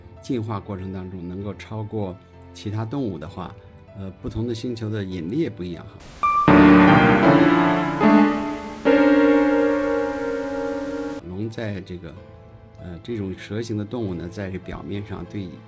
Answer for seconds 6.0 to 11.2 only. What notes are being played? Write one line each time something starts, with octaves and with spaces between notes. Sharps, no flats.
D6
D#2 A2 D3 D#3 F#3 D4
C2 G2 A#2 D#3 F4 G5
D3 F3 C#4 E4
G#3 A3 D4 G#4
C#4 D4 A#4 C5 C#5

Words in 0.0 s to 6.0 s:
进化过程当中能够超过其他动物的话，呃，不同的星球的引力也不一样哈。